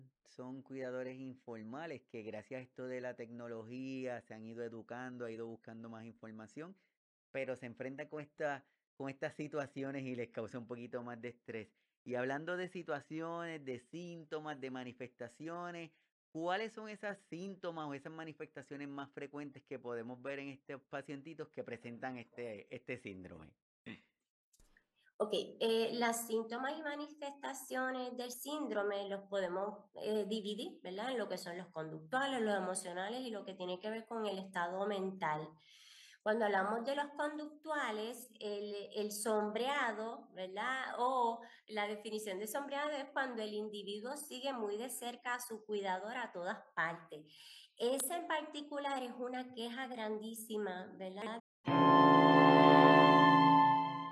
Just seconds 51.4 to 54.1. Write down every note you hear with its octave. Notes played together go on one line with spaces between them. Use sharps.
D2 C#3 E3 C#4 A5 C6